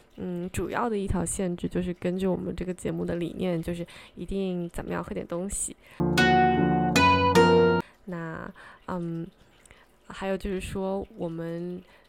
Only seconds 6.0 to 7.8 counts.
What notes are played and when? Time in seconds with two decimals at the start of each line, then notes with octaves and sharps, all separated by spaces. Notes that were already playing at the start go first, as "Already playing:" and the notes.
Already playing: D#2 D3 F3
6.18 D#2 F#4
6.57 D3 F3
6.95 F#2 B4
7.35 F3 B3 A#4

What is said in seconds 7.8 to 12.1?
那，嗯，还有就是说我们。